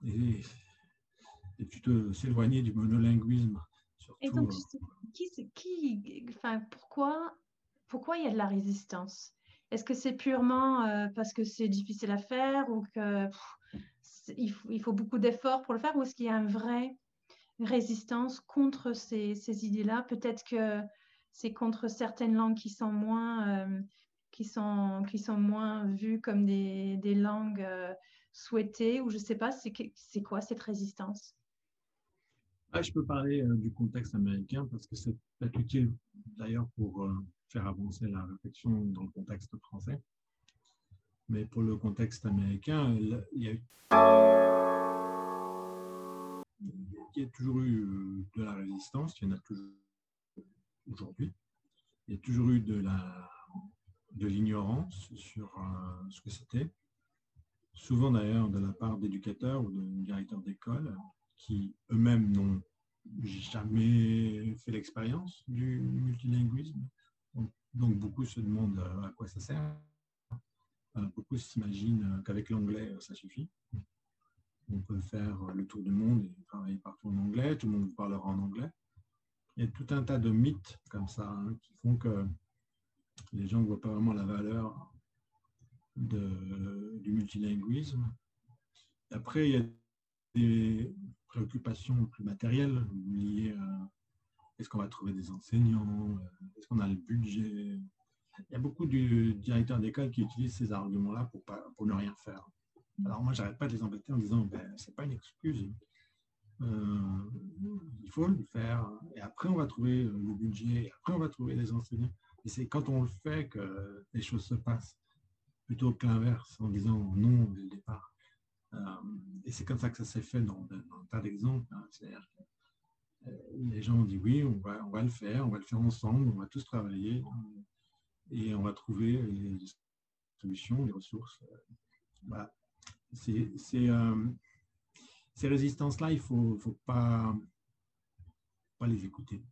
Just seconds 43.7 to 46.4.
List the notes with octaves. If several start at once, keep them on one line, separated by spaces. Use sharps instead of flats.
F#2 A3 G#5 D6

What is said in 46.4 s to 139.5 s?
il y a toujours eu de la résistance, il y en a toujours aujourd'hui. Il y a toujours eu de la de l'ignorance sur ce que c'était souvent d'ailleurs de la part d'éducateurs ou de directeurs d'école qui eux-mêmes n'ont jamais fait l'expérience du multilinguisme. Donc beaucoup se demandent à quoi ça sert. Beaucoup s'imaginent qu'avec l'anglais, ça suffit. on peut faire le tour du monde et travailler partout en anglais, tout le monde parlera en anglais. Il y a tout un tas de mythes comme ça hein, qui font que les gens ne voient pas vraiment la valeur du multilinguisme. Après, il y a des préoccupations plus matérielles liées à est-ce qu'on va trouver des enseignants, est-ce qu'on a le budget. Il y a beaucoup de directeurs d'école qui utilisent ces arguments-là pour, pour ne rien faire. Alors moi, j'arrête pas de les embêter en disant, ben, c'est pas une excuse. Euh, il faut le faire. Et après, on va trouver le budget. Et après, on va trouver les enseignants. Et c'est quand on le fait que les choses se passent, plutôt que l'inverse, en disant non dès le départ. Euh, et c'est comme ça que ça s'est fait dans, un tas d'exemples. Hein. C'est-à-dire que euh, les gens ont dit oui, on va, on va le faire, on va le faire ensemble, on va tous travailler et on va trouver les solutions, les ressources. Voilà c'est, euh, ces résistances-là, il ne faut, pas, les écouter.